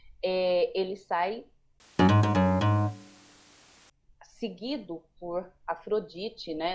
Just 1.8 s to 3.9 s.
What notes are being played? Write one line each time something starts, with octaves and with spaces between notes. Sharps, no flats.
F#2
G#2
G#2
F#2
G#2